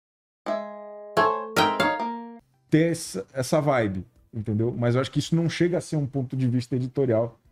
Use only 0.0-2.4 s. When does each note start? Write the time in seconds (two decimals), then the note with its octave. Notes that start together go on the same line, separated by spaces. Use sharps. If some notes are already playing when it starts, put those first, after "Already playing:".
0.46 G#3 E5
1.17 A3 C5 C#5 G#5
1.56 G#3 C4 D#4 A#4 E5 G5
1.80 D#4 C#5 F5
2.00 A#3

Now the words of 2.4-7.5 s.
ter essa, essa vibe, entendeu? Mas eu acho que isso não chega a ser um ponto de vista editorial.